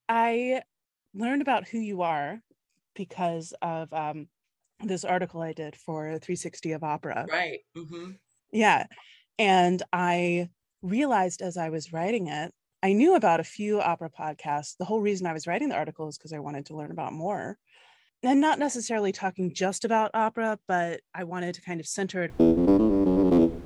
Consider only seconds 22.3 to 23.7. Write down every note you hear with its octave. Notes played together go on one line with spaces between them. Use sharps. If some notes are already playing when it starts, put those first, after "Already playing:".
E2
F2
G2
A2
G2
F#2
G2
F#2
F2
E2